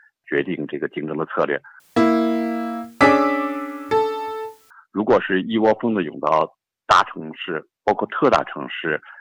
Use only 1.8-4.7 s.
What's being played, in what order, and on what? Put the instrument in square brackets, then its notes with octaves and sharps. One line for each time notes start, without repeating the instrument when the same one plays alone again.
[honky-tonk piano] A#3 E4
[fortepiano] C#4 D4 G#4 [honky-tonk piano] D6 E6 B6
[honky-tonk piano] A4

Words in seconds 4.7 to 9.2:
如果是一窝蜂的涌到大城市，包括特大城市